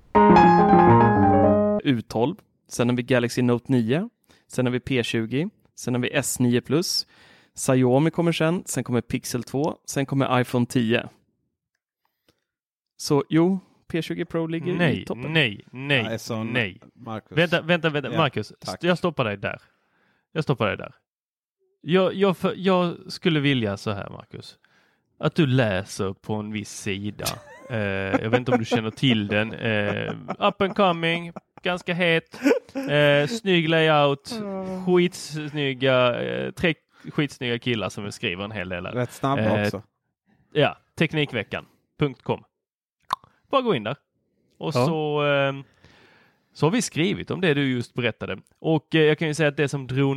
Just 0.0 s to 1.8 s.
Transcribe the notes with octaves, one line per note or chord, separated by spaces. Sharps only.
G#3 A#5
F3
G#5
F3
G#3 G5
F3 G5
G#5
A#2 A#5
G#3 G#5
G2
G5
G#3 C#5
G#3 D#5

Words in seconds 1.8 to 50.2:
U12. Sen har vi Galaxy Note 9. Sen har vi P20. Sen har vi S9 Plus. Xiaomi kommer sen. Sen kommer Pixel 2. Sen kommer iPhone 10. Så jo, P20 Pro ligger i nej, toppen. nej, nej, Nej, så- nej. Marcus. Vänta, vänta, vänta. Ja, Marcus, tack. jag stoppar dig där. Jag stoppar dig där. Jag, jag, för, jag skulle vilja så här, Marcus. Att du läser på en viss sida. Eh, jag vet inte om du känner till den. Eh, up and coming, ganska het, eh, snygg layout, skitsnygga, eh, tre skitsnygga killar som skriver en hel del. här. Rätt snabba Eh, också. Ja, Teknikveckan.com. Bara gå in där. Och Ja. så, eh, så har vi skrivit om det du just berättade. Och eh, jag kan ju säga att det som drog